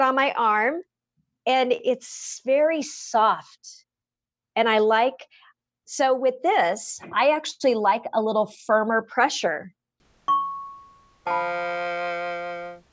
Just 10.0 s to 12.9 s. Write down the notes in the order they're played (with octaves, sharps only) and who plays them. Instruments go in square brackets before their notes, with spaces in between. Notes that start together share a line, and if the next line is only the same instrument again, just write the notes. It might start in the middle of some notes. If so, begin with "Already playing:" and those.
[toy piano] C#6
[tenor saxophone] F3 [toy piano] A5 B5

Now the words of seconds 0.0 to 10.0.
on my arm and it's very soft and i like so with this i actually like a little firmer pressure